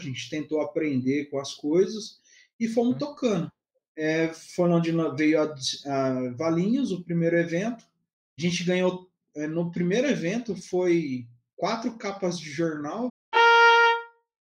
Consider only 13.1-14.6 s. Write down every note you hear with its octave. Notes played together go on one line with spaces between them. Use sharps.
A#4